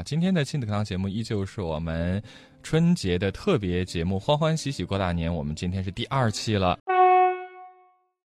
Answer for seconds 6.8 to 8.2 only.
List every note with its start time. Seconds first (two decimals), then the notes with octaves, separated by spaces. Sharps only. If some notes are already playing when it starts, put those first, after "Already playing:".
6.89 F#4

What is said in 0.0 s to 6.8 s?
今天的亲子课堂节目依旧是我们春节的特别节目，欢欢喜喜过大年。我们今天是第二期了。